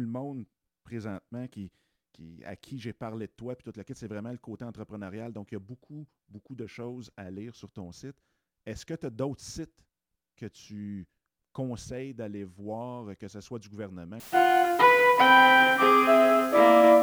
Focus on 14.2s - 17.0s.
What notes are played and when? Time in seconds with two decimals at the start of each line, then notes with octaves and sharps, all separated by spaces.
14.33 F4 F#5
14.79 B4 B5
15.17 C4 G5 B5
15.78 C4 G#4 D6
16.07 E5
16.52 A#3 E4 D5